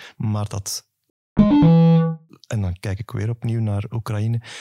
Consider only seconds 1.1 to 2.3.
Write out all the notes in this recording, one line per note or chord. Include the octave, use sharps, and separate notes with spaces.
G#3
D4
E3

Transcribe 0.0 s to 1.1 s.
Maar dat